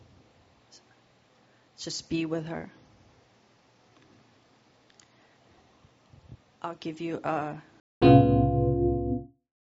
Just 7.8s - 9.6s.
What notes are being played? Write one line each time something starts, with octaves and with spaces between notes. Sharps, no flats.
C2 A2 C#3 B3 F4